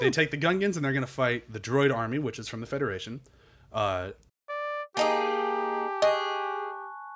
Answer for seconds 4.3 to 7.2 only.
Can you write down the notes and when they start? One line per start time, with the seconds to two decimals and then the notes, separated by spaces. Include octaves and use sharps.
4.49 D5
4.97 A#3 D#4 G4 G#4 G#5 A5
6.02 G#4 D#5 C#6 F#6